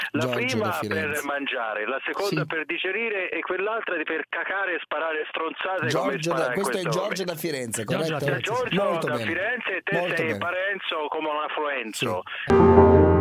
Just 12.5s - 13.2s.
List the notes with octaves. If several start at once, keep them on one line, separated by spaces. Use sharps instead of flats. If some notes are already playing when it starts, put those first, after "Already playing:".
Already playing: F2 A#2 G4
F3
F2 G4
D#3